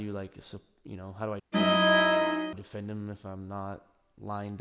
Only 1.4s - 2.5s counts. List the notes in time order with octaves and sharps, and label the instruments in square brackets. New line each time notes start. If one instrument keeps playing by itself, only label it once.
[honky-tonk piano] F#2 [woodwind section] D#4 E4 [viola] D#5